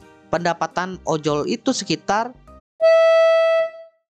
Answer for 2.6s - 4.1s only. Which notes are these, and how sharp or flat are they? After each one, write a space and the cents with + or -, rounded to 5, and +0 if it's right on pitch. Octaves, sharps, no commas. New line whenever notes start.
E5 -10